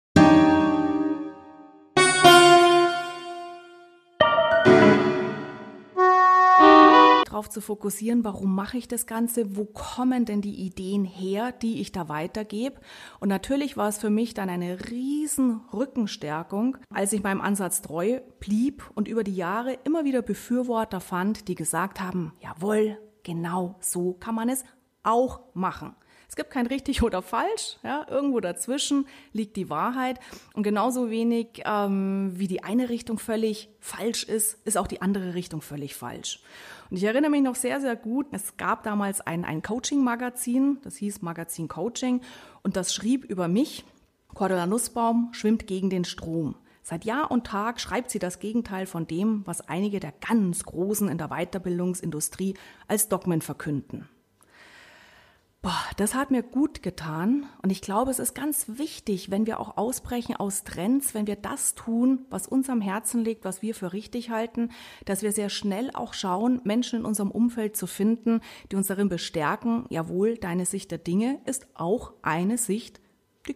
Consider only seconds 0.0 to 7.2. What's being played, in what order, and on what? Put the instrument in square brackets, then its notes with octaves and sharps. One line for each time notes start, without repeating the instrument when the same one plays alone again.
[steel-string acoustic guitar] D4 D#4 G4 C#5 G5
[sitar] F#4
F4
[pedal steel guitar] D#5 A#5 F6 [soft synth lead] D6
[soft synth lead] E5
[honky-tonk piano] F#6
[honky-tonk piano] B1 A2 D3 [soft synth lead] F#4
[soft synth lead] G#3 [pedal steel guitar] C#4 E4
[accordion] F#4
[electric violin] D#4 G4
B4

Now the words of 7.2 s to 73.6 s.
darauf zu fokussieren, warum mache ich das Ganze, wo kommen denn die Ideen her, die ich da weitergebe. Und natürlich war es für mich dann eine riesen Rückenstärkung, als ich meinem Ansatz treu blieb und über die Jahre immer wieder Befürworter fand, die gesagt haben, jawohl, genau so kann man es auch machen. Es gibt kein richtig oder falsch. Ja, irgendwo dazwischen liegt die Wahrheit. Und genauso wenig ähm, wie die eine Richtung völlig falsch ist, ist auch die andere Richtung völlig falsch. Und ich erinnere mich noch sehr, sehr gut, es gab damals ein, ein Coaching-Magazin, das hieß Magazin Coaching, und das schrieb über mich, Cordula Nussbaum schwimmt gegen den Strom. Seit Jahr und Tag schreibt sie das Gegenteil von dem, was einige der ganz Großen in der Weiterbildungsindustrie als Dogmen verkünden. Boah, das hat mir gut getan. Und ich glaube, es ist ganz wichtig, wenn wir auch ausbrechen aus Trends, wenn wir das tun, was uns am Herzen liegt, was wir für richtig halten, dass wir sehr schnell auch schauen, Menschen in unserem Umfeld zu finden, die uns darin bestärken, jawohl, deine Sicht der Dinge ist auch eine Sicht, die